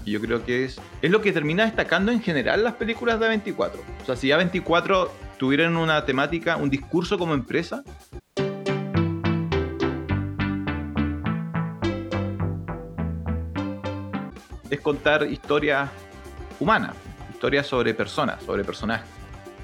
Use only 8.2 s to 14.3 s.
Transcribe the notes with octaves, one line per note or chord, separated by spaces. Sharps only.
D3 G3 C4 G4 D5
D3 G3 C4 G4 D5
G2 E3 A3 E4
G2 E3 A3 E4
E2 D3 C4 E4 G4
E2 D3 C4 E4 G4
G1 G2 G3 D4
G1 G2 G3 D4
E2 D3 A3 D4
E2 D3 A3 D4
A2 E3 A3
A2 E3 A3
G1 G2 G3 E4 C5
G1 G2 G3 E4 C5
G1 G2 E3
G1 G2 E3
E2 E3 A3
E2 E3 A3
G2 G3 D4 C5
G2 G3 D4 C5
D3 G3 C4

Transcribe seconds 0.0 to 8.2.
Y yo creo que es, es lo que termina destacando en general las películas de A24. O sea, si A24 tuvieran una temática, un discurso como empresa,